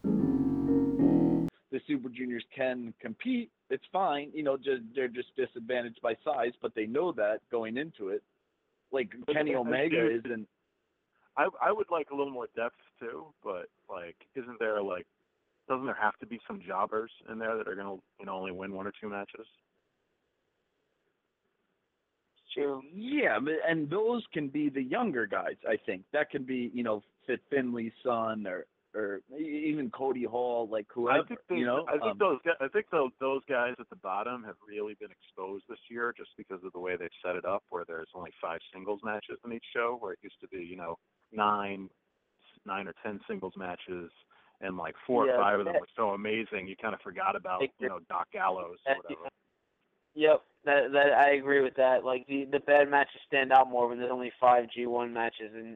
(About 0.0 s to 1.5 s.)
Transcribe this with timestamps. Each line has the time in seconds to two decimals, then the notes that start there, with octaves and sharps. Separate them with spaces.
0.04 A1 G3 G#4
0.19 F#1 D3 C4
0.66 C4 C#4 A#4
0.99 E1 E3 C#4 D#4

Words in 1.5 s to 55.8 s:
the Super Juniors can compete. It's fine, you know, just they're just disadvantaged by size, but they know that going into it. Like Kenny Omega isn't. I I would like a little more depth too, but like, isn't there like, doesn't there have to be some jobbers in there that are gonna you know only win one or two matches? True. Yeah, and those can be the younger guys. I think that can be, you know, Fit Finlay's son or or even Cody Hall, like whoever. I think they, you know, I think um, those guys, I think those those guys at the bottom have really been exposed this year just because of the way they've set it up, where there's only five singles matches in each show, where it used to be you know nine nine or ten singles matches, and like four Yeah, or five of them were so amazing you kind of forgot about you know Doc Gallows that- or whatever. Yep, that that I agree with that. Like the the bad matches stand out more when there's only five G1 matches in